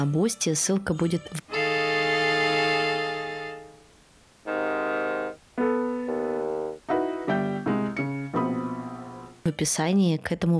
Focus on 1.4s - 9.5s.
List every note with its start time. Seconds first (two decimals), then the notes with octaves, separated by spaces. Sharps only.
1.51 D#3 G#4 A4 D#5 F5 A6
4.47 G#2 C3 D#3
5.58 B3 A4
6.08 D#2
6.89 D#4 E4 F#4 B4
7.27 G1 G3 E5 G5 G6
7.66 C2 G#3
7.97 C#3 C#7
8.34 A#1 B2 C4 B5 D#6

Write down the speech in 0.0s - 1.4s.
Бусти, ссылка будет в